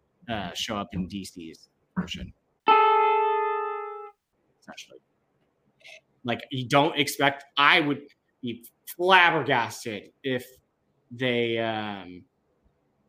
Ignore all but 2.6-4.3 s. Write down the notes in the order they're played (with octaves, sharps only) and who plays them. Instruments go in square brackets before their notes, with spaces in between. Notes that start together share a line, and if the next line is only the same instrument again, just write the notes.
[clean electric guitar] G#4 A4